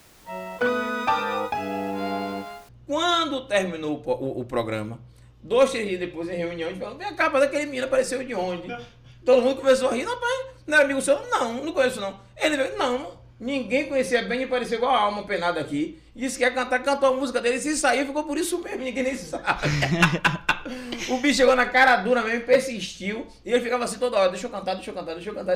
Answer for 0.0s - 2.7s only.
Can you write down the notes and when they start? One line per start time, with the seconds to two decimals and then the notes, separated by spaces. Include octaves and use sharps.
0.27 F#3 E5 A#5
0.61 A3 B3 B4 D#6 F#6
1.07 G#2 A#4 G5 A5 D6
1.52 G2 G#4 E5 G#5
1.93 G#3 F5